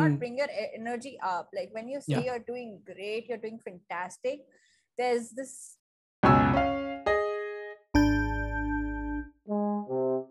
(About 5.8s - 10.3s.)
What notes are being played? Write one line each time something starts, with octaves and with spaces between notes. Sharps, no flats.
C#2 F#2 B2 C#5 G#5 E6
C#4 F5
G#4 D#5
G#1 D4 A5 G6
G#3
C3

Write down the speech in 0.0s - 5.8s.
not bring your energy up. Like when you say Yeah. you're doing great, you're doing fantastic, there's this